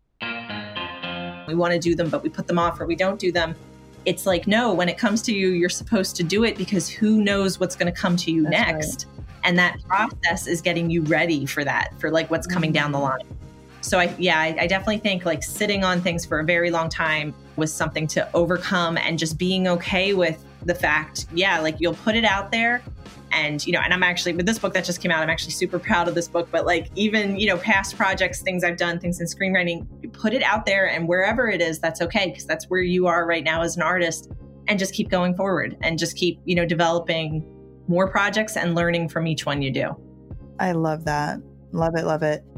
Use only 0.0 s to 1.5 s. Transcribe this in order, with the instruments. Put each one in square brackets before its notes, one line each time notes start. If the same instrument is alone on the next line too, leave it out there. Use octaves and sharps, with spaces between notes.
[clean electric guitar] A#2 A#3
G#2 G#3
F2 F3
F2 F3